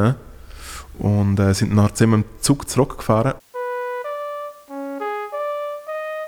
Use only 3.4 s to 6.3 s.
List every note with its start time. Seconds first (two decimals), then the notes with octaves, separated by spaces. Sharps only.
3.55 B4
4.04 D5
4.69 C#4
5.00 G#4
5.33 D5
5.88 D#5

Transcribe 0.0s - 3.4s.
Ne? Und äh, sind nachher zusammen im Zug zurückgefahren.